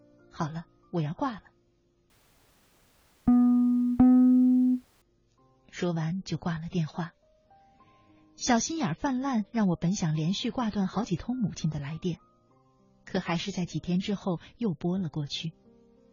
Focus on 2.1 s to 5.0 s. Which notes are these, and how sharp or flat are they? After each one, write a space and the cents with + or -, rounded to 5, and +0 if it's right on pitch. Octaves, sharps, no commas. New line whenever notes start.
B3 -15
B3 +40